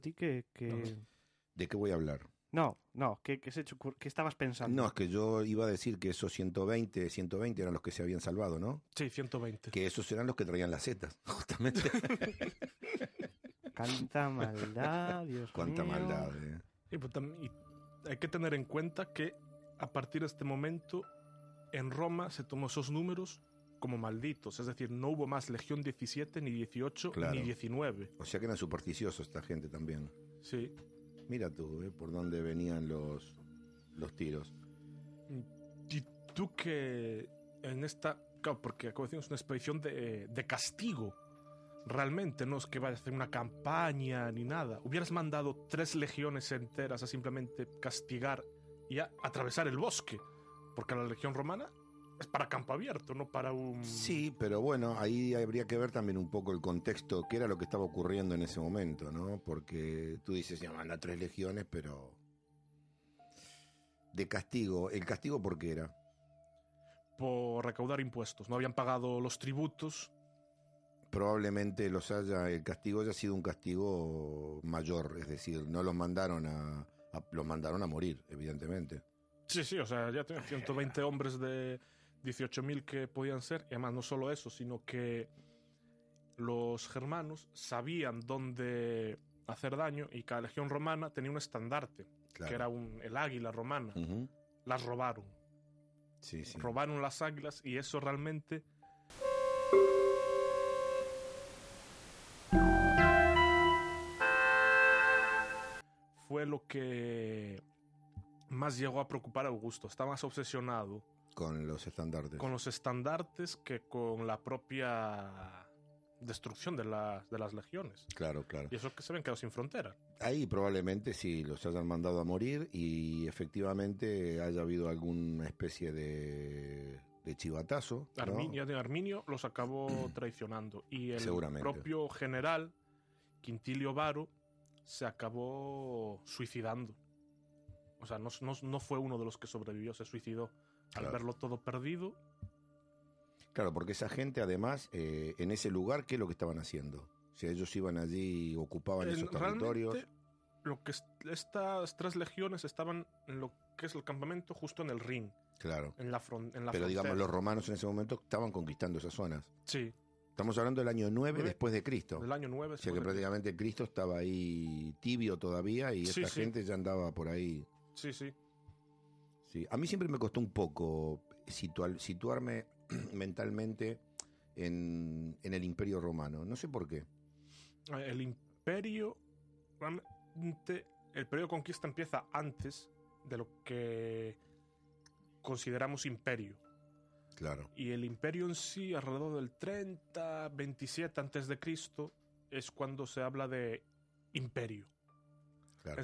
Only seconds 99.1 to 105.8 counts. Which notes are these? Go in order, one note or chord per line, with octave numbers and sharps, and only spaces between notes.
C5 C#5
G4
F1 F#3 E4 G5
D#2 F4 E5
B5
A2 A4 C5